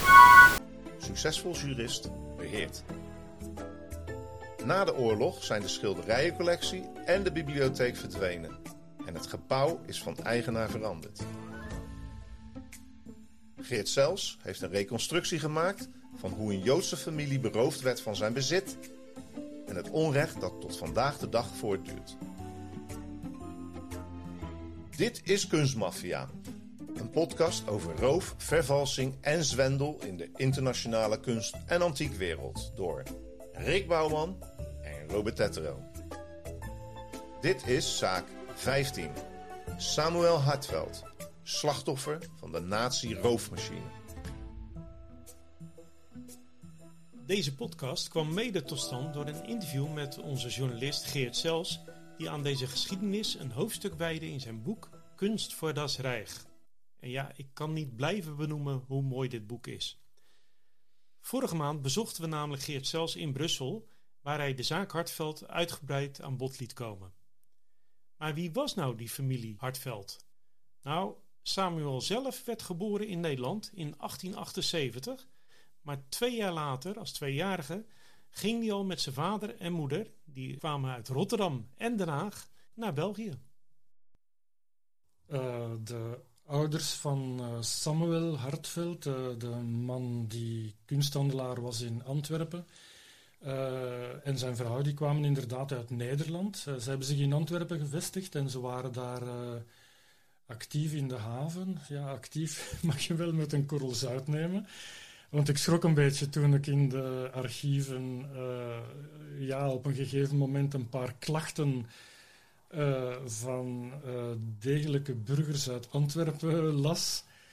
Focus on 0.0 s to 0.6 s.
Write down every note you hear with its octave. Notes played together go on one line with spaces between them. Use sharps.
B5 C#6 F#6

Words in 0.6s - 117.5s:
succesvol jurist, beheerd. Na de oorlog zijn de schilderijencollectie en de bibliotheek verdwenen en het gebouw is van eigenaar veranderd. Geert Sels heeft een reconstructie gemaakt van hoe een Joodse familie beroofd werd van zijn bezit en het onrecht dat tot vandaag de dag voortduurt. Dit is Kunstmafia, een podcast over roof, vervalsing en zwendel in de internationale kunst- en antiekwereld door Rick Bouwman Robert Tettero. Dit is zaak 15. Samuel Hartveld, slachtoffer van de nazi-roofmachine. Deze podcast kwam mede tot stand door een interview met onze journalist Geert Sels, die aan deze geschiedenis een hoofdstuk wijde in zijn boek Kunst voor das Reich. En ja, ik kan niet blijven benoemen hoe mooi dit boek is. Vorige maand bezochten we namelijk Geert Sels in Brussel, waar hij de zaak Hartveld uitgebreid aan bod liet komen. Maar wie was nou die familie Hartveld? Nou, Samuel zelf werd geboren in Nederland in 1878, maar twee jaar later, als tweejarige, ging hij al met zijn vader en moeder, die kwamen uit Rotterdam en Den Haag, naar België. Uh, de ouders van uh, Samuel Hartveld, uh, de man die kunsthandelaar was in Antwerpen, uh, en zijn vrouw die kwamen inderdaad uit Nederland. Uh, ze hebben zich in Antwerpen gevestigd en ze waren daar uh, actief in de haven. Ja, actief mag je wel met een korrel zout nemen. Want ik schrok een beetje toen ik in de archieven ja, op een gegeven moment een paar klachten van degelijke burgers uit Antwerpen las